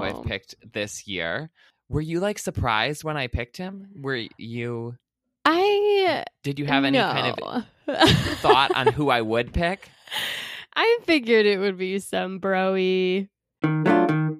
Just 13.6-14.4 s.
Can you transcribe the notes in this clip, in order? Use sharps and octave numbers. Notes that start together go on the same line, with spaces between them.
D#3
F#3 A3 D4 F4
D#3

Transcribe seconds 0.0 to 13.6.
I've picked this year. Were you like surprised when I picked him? Were you? I Did you have any kind of of thought on who I would pick? I figured it would be some broy